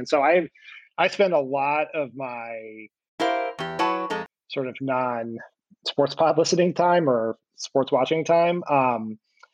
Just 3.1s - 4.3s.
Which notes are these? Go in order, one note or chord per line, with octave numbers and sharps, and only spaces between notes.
E4 G4 A#4 C5 F5
E2 G4
F#3 E4 B4 C#5 F#5 A5
F2 G#3 A4 A#5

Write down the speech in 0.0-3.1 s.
And so I I spend a lot of my